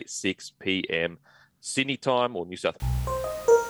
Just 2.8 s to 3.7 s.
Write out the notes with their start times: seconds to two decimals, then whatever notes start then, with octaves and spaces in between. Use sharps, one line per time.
2.82 B1
3.07 C5
3.24 D#5
3.48 A#4